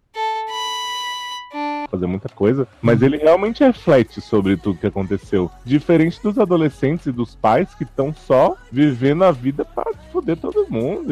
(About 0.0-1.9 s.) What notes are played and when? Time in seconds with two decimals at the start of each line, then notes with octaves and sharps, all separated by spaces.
0.15 A4
0.50 B5
1.53 D4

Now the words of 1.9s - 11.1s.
fazer muita coisa, mas ele realmente reflete sobre tudo que aconteceu. Diferente dos adolescentes e dos pais que estão só vivendo a vida pra foder todo mundo